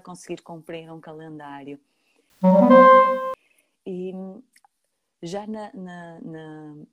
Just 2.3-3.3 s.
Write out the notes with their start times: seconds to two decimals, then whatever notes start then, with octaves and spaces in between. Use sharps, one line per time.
2.43 F#3
2.52 G3
2.61 B3
2.70 C5